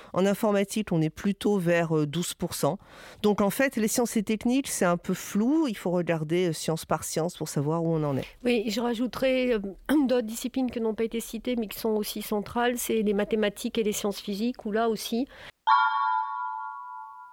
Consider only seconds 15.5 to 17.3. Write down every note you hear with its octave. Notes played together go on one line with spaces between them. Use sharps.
A5 B5 C#6 F6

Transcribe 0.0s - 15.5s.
En informatique, on est plutôt vers 12%. Euh, Donc en fait, les sciences et techniques, c'est un peu flou. Il faut regarder euh, science par science pour savoir où on en est. Oui, je rajouterais euh, d'autres disciplines qui n'ont pas été citées, mais qui sont aussi centrales, c'est les mathématiques et les sciences physiques, où là aussi,